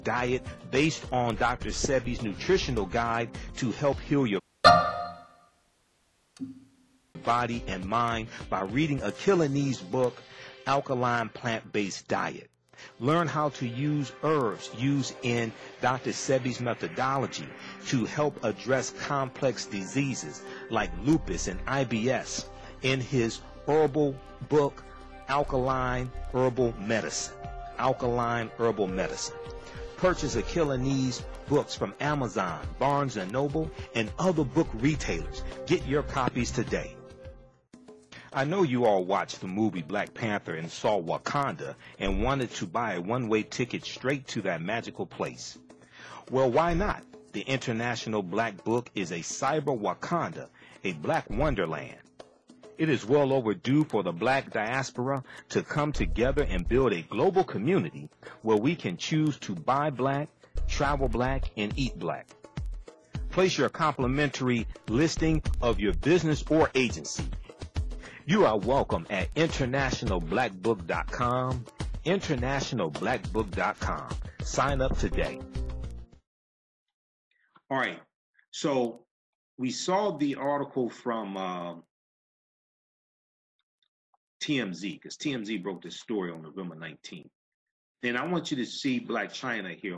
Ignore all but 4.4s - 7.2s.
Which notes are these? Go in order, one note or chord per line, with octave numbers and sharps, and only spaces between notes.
D5 D#5 F5 A#5